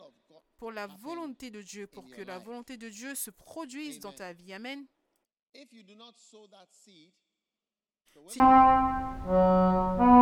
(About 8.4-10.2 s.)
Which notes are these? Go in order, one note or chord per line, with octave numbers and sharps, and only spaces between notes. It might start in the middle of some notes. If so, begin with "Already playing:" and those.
Already playing: C4
F#3
B3